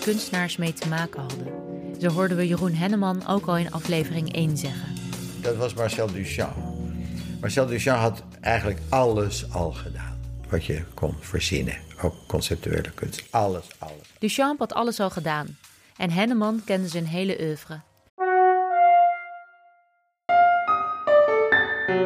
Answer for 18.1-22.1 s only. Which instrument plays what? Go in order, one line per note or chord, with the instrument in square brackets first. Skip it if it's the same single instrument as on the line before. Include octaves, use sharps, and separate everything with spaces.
[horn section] F#4
F5
[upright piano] F5
D#6
D5
A4
A6
F#3